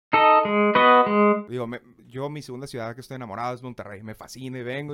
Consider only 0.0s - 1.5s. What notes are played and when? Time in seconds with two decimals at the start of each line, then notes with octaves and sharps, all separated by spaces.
0.13 D#4 A4 D#5
0.45 G#3
0.75 B3 F#4 B4 D#5
1.06 G#3